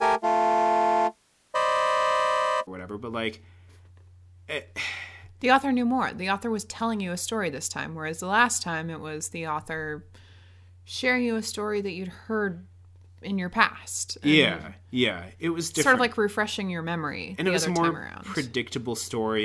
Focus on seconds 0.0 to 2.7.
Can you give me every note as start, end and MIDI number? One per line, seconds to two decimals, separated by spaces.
0.01 0.15 57
0.01 0.15 67
0.01 0.15 70
0.01 0.15 80
0.23 1.07 57
0.23 1.07 65
1.55 2.60 72
1.55 2.60 74
1.55 2.60 75
1.55 2.60 83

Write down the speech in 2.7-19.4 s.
whatever, but like. It, the author knew more. The author was telling you a story this time, whereas the last time it was the author sharing you a story that you'd heard in your past. yeah, yeah. It was different. Sort of like refreshing your memory. And it was a more predictable story.